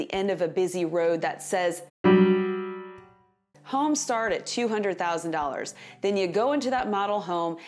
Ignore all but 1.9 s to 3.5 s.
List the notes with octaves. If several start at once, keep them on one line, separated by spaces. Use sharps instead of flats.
F#3 G3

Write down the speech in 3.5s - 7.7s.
home start at $200,000. Then you go into that model home